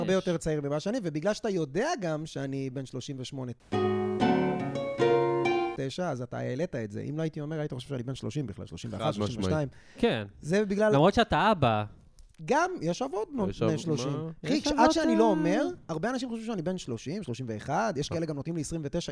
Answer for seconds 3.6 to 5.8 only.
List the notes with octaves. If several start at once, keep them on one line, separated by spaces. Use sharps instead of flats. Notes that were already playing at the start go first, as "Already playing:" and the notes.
G#2 F#4 G#4
D2 F#3 A3 C4 F#5 A5
C#3
C#5
C#3 F4 A#4
F4 G5